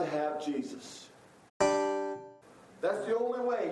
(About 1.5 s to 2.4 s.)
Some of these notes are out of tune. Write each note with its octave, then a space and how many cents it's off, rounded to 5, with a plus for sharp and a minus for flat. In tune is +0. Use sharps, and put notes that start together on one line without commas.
G3 +0 D4 +0